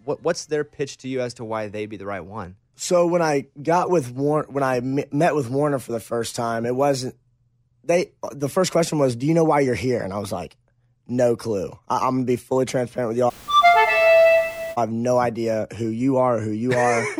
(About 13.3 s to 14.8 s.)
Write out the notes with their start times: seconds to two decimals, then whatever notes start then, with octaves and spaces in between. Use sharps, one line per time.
13.50 D6
13.62 F5
13.74 A4
13.86 E5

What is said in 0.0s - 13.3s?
What, what's their pitch to you as to why they'd be the right one? So when I got with Warner, when I met with Warner for the first time, it wasn't they. The first question was, "Do you know why you're here?" And I was like, "No clue. I, I'm gonna be fully transparent with y'all.